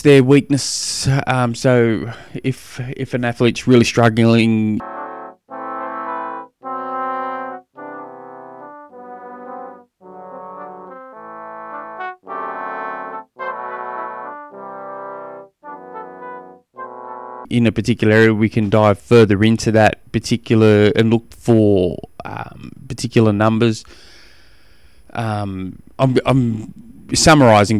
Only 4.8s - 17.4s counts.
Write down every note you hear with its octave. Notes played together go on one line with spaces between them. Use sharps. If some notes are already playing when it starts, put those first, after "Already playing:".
Already playing: A2 F#3 A3 C4
D4
A2 E3 A3 C4
C5
B4
B2 F#3 C4
B4
F#4
C3 E3 B3 D4
D4
G2 F#3 B3
C4
G2 D3 F#3
C4
D4
C4
A2 E3 A3
D4
F#4
F#2 D3 A3 C4 G4
A4
B2 F#3 A3 C5
B4
E4
D4
C3 E3 G3
F#2 E3 B3 D4
A4
B4
B2 A3 C4 C5
A4